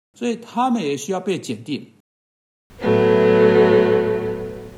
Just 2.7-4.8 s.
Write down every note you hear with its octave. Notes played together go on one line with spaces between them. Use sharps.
A2 F#3 A3 B3